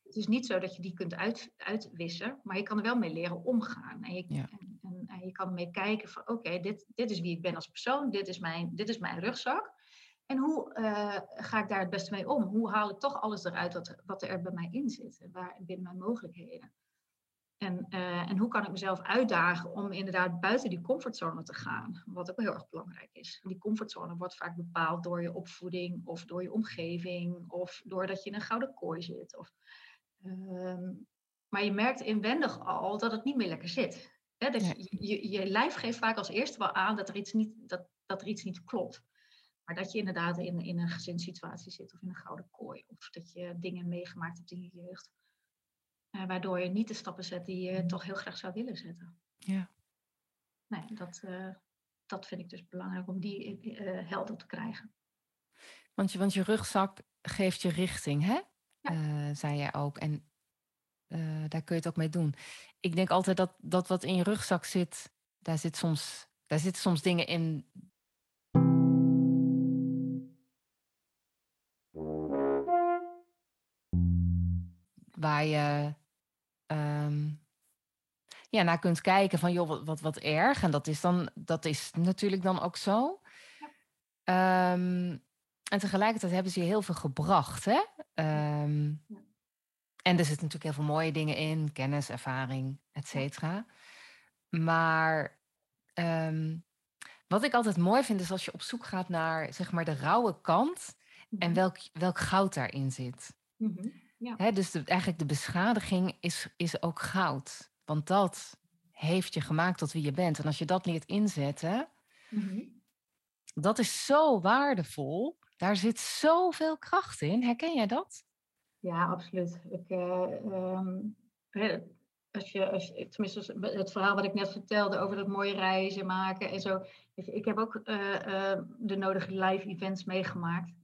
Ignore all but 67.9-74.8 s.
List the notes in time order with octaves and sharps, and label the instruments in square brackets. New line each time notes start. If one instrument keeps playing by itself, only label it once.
[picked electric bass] C3 E3 C4
[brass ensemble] D#2
C#2
F4
[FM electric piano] F2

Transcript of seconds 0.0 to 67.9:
Het is niet zo dat je die kunt uit, uitwissen, maar je kan er wel mee leren omgaan. En je, Ja. en, en, en je kan ermee kijken van oké, dit, dit is wie ik ben als persoon, dit is mijn, dit is mijn rugzak. En hoe eh, ga ik daar het beste mee om? Hoe haal ik toch alles eruit wat, wat er bij mij in zit, en waar, binnen mijn mogelijkheden? En, eh, en hoe kan ik mezelf uitdagen om inderdaad buiten die comfortzone te gaan? Wat ook heel erg belangrijk is. Die comfortzone wordt vaak bepaald door je opvoeding of door je omgeving of doordat je in een gouden kooi zit. Of, ehm, maar je merkt inwendig al dat het niet meer lekker zit. Hè, dat je, je, je lijf geeft vaak als eerste wel aan dat er iets niet, dat, dat er iets niet klopt. Maar dat je inderdaad in, in een gezinssituatie zit of in een gouden kooi. Of dat je dingen meegemaakt hebt in je jeugd. Eh, waardoor je niet de stappen zet die je toch heel graag zou willen zetten. Ja. Nee, dat, eh, dat vind ik dus belangrijk om die eh, helder te krijgen. Want je, want je rugzak geeft je richting, hè? Ja. Zei jij ook. En daar kun je het ook mee doen. Ik denk altijd dat, dat wat in je rugzak zit, daar zit soms, daar zitten soms dingen in